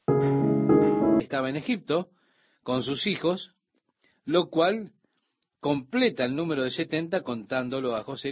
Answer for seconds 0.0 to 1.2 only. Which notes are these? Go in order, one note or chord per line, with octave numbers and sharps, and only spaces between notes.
C#3 G#4
E3 G#3
D#3 G#4
A3 C#4 E4